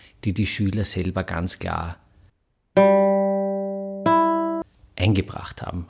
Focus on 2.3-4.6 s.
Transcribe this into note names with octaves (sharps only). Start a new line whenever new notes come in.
G3
E4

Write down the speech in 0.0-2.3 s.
die die Schüler selber ganz klar